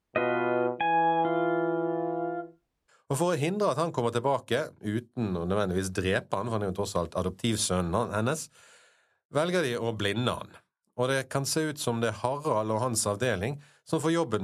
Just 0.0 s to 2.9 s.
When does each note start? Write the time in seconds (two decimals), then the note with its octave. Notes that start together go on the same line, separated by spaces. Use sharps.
0.16 B2 F4 B4 D#5
0.81 E3 G#5
1.25 F4